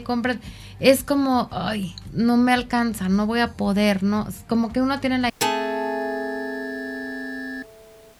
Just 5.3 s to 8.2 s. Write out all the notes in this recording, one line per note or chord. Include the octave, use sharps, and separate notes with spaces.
A3 C4 G#4 A5 G#6 A6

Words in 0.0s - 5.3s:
cómprate... Es como, ay, no me alcanza, no voy a poder, ¿no? Es como que uno tiene la